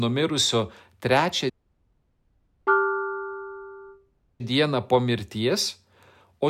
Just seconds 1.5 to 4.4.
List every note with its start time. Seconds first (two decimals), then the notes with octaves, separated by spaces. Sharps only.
2.67 G4 A5 D6 F6 F#6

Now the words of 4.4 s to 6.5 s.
dieną po mirties o